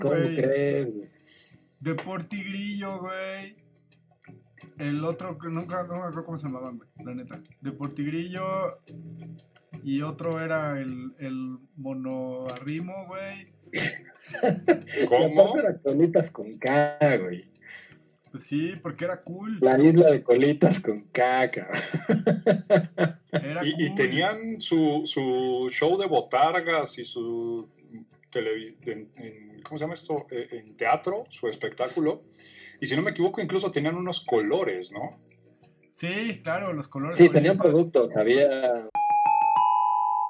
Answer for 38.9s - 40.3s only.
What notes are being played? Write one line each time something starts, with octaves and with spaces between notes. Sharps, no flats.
G#5
G#5
A5
A5
B5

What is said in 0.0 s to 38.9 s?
¿Cómo güey. crees, güey? Deportigrillo, güey. El otro, que nunca, no me acuerdo cómo se llamaban, güey, la neta. Deportigrillo. Y otro era el, el monoarrimo, güey. ¿Cómo? Colitas con K, güey. Pues sí, porque era cool. La isla de Colitas con cabrón. Era Y, y cool. tenían su, su show de botargas y su televi- en, en- ¿cómo se llama esto? Eh, En teatro, su espectáculo. Y si no me equivoco, incluso tenían unos colores, ¿no? Sí, claro, los colores. Sí, tenían productos, había